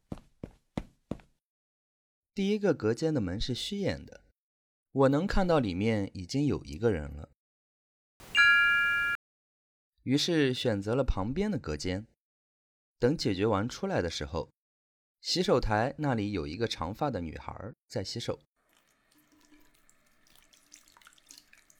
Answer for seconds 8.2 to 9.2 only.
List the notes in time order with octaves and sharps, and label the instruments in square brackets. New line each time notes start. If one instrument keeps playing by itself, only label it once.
[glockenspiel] F6 G#6 D7 F7